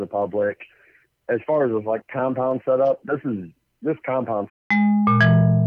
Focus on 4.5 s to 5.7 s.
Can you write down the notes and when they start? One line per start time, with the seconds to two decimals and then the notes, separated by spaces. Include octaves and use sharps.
4.70 G#3
5.07 A#2
5.21 E3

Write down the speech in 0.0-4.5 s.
the public. As far as this like compound setup, this is this compound